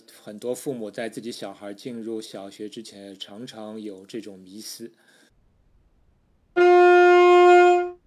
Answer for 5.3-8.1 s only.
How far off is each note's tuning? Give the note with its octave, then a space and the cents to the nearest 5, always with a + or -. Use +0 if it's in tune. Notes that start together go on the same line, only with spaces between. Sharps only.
F4 +30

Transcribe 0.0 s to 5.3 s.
很多父母在自己小孩进入小学之前，常常有这种迷思。